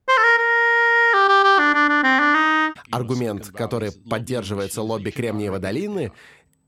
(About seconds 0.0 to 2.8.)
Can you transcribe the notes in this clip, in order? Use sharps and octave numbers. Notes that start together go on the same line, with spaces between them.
C5
A4
A#4
A#4
G4
G4
G4
D4
D4
D4
C4
D4
D#4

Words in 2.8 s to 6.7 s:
аргумент, который поддерживается лобби Кремниевой долины,